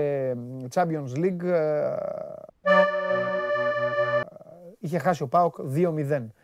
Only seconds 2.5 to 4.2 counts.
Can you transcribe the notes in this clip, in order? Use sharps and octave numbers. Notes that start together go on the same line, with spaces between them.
F#3 D5
F#3
B2
B2
B2
B2
B2